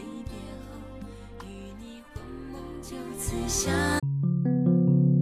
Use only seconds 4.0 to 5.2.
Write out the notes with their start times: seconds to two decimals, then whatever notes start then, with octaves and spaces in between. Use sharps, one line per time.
4.03 C#3
4.23 F3
4.45 B3
4.66 F3
4.87 C#3